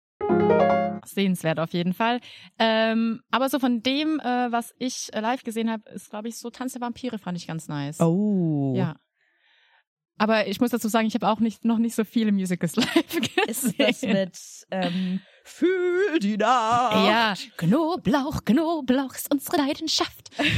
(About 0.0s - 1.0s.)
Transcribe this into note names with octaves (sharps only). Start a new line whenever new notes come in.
G#4
G#2 F3 F4
G#4
A#4 D#5
C#5 F5
C#5 F5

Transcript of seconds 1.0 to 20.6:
sehenswert auf jeden Fall. Ähm, aber so von dem, äh, was ich live gesehen habe, ist, glaube ich, so Tanz der Vampire fand ich ganz nice. Oh. Ja. Aber ich muss dazu sagen, ich habe auch nicht noch nicht so viele Musicals live gesehen. Ist das mit ähm, Fühl die Nacht? Ja, Knoblauch, Knoblauch ist unsere Leidenschaft.